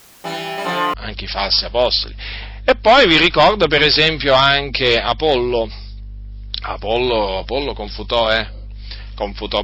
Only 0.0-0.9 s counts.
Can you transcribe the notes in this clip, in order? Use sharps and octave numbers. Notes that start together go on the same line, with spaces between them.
E3 G3
G3
D3 F3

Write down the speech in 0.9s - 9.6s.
anche i falsi apostoli. E poi vi ricordo per esempio anche Apollo, Apollo, Apollo confutò, eh? confutò